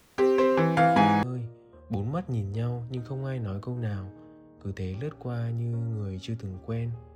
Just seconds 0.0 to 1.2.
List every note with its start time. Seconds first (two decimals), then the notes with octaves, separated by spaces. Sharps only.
0.18 C4 G4
0.38 C4 C5
0.57 E3
0.77 E3 F5
0.96 G#2 G#5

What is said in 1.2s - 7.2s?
ơi, bốn mắt nhìn nhau nhưng không ai nói câu nào. Cứ thế lướt qua như người chưa từng quen.